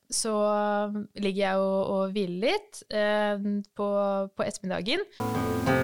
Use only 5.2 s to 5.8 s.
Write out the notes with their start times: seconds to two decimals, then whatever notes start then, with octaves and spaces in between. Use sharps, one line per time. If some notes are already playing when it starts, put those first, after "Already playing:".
Already playing: A2 B3 C#4
5.35 F2
5.66 C3 F3